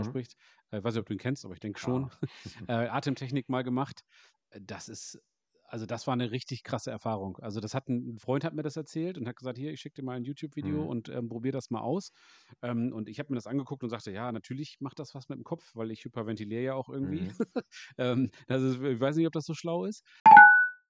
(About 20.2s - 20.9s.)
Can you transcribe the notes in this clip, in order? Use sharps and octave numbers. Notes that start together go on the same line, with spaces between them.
A5
G#5
F#6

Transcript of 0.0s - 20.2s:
ausspricht. Äh, weiß nicht, ob du ihn kennst, aber ich denke schon. Ah. äh, Atemtechnik mal gemacht. Äh, das ist also das war eine richtig krasse Erfahrung. Also das hat ein, Freund hat mir das erzählt und hat gesagt, hier, ich schicke dir mal ein YouTube-Video mhm. und ähm, probier das mal aus. Ähm, und ich habe mir das angeguckt und sagte, ja, natürlich macht das was mit dem Kopf, weil ich hyperventiliere ja auch irgendwie. Mhm. ähm, ist, ich weiß nicht, ob das so schlau ist.